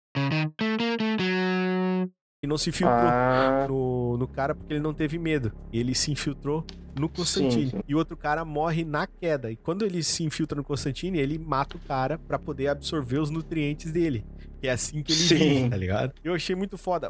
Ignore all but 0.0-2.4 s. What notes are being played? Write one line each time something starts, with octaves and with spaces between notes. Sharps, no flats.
C#3
D#3
A3
A#3
A3
F#3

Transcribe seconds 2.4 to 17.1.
Ele não se infiltrou ah. no, no cara porque ele não teve medo. Ele se infiltrou no Constantine. Sim, sim. E o outro cara morre na queda. E quando ele se infiltra no Constantine, ele mata o cara para poder absorver os nutrientes dele. Que é assim que ele sim. vive, tá ligado? Eu achei muito foda.